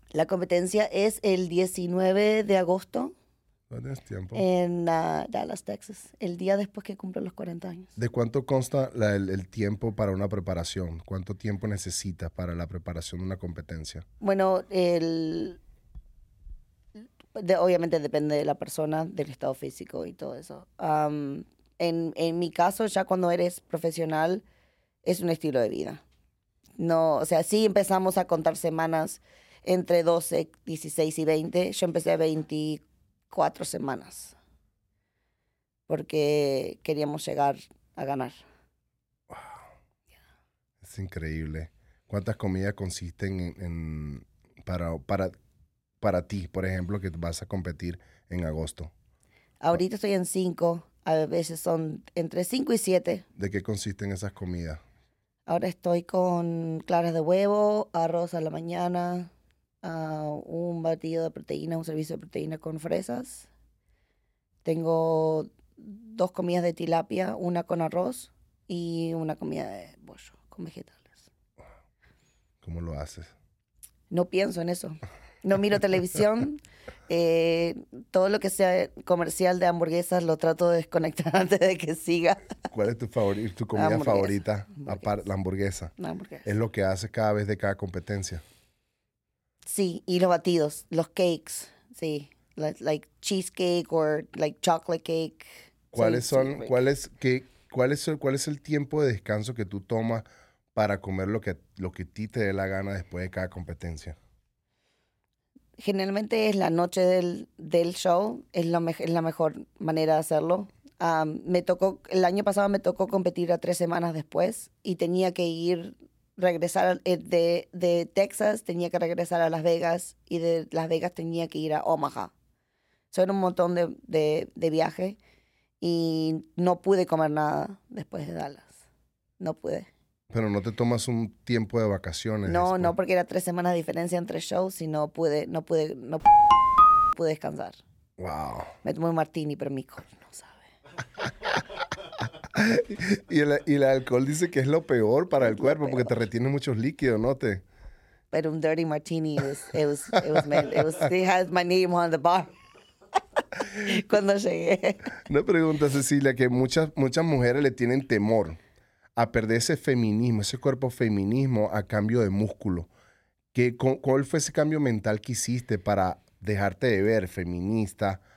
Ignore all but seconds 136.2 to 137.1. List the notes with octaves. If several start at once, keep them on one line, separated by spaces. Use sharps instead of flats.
G#5
C6
D#6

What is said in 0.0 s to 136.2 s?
la competencia es el 19 de agosto ¿No tienes tiempo? en ah, Dallas, Texas, el día después que cumplo los 40 años. ¿De cuánto consta el, el tiempo para una preparación? ¿Cuánto tiempo necesitas para la preparación de una competencia? Bueno, el, de- obviamente depende de la persona, del estado físico y todo eso. En, en mi caso, ya cuando eres profesional, es un estilo de vida. No, o sea, sí empezamos a contar semanas entre 12, 16 y 20. Yo empecé a 24 semanas porque queríamos llegar a ganar. Es increíble. ¿Cuántas comidas consisten en, en- para, para, para ti, por ejemplo, que vas a competir en agosto? Ahorita estoy en 5, a veces son entre 5 y 7. ¿De qué consisten esas comidas? Ahora estoy con claras de huevo, arroz a la mañana, ah, un batido de proteína, un servicio de proteína con fresas. Tengo dos comidas de tilapia, una con arroz y una comida de pollo con vegetales. ¿Cómo lo haces? No pienso en eso. No miro televisión. eh, todo lo que sea comercial de hamburguesas lo trato de desconectar antes de que siga. ¿Cuál es tu, favori- tu comida Hamburguesa. favorita? Aparte, la hamburguesa. Una hamburguesa. Es lo que haces cada vez de cada competencia. Sí, y los batidos, los cakes, sí, like, like cheesecake or like chocolate cake. ¿Cuáles Sí, son, sí, cuál es, qué, cuál es, el- cuál es el tiempo de descanso que tú tomas para comer lo que, lo que a ti te dé la gana después de cada competencia? Generalmente es la noche del, del show, es, lo es la mejor manera de hacerlo. Am, me tocó, el año pasado me tocó competir a tres semanas después y tenía que ir, regresar eh, de, de Texas, tenía que regresar a Las Vegas y de Las Vegas tenía que ir a Omaha. Eso era un montón de, de, de viaje y no pude comer nada después de Dallas. No pude. Pero no te tomas un tiempo de vacaciones. No, después? no, porque era tres semanas de diferencia entre shows y no pude, no pude, no